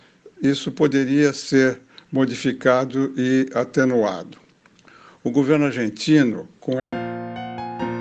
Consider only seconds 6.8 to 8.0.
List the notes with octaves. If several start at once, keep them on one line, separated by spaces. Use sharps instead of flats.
A#2 F3 F5
F#5
G#5
A#2 F3 A#5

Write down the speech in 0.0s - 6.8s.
Isso poderia ser modificado e atenuado. O governo argentino, com